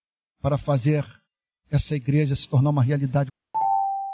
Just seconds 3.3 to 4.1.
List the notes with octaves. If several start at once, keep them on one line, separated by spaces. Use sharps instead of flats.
A5
G5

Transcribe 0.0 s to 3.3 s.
para fazer essa igreja se tornar uma realidade.